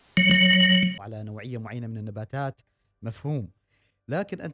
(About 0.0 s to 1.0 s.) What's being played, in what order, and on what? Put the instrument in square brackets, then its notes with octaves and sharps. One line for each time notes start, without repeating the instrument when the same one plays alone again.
[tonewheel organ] F#3
F#3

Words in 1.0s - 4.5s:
على نوعية معينة من النباتات مفهوم. لكن أن